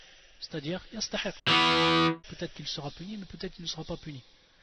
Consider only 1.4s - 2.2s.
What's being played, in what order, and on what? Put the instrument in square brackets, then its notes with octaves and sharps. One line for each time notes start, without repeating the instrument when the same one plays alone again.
[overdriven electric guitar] E3 B3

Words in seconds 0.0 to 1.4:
C'est-à-dire, yastahiq.